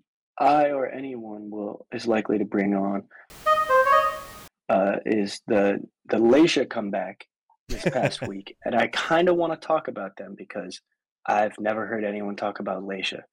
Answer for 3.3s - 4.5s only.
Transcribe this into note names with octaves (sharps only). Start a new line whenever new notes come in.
D#5
C5
C#5
D#5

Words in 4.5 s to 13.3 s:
uh, is the the Laysha comeback this past week, and I kind of want to talk about them because I've never heard anyone talk about Laysha.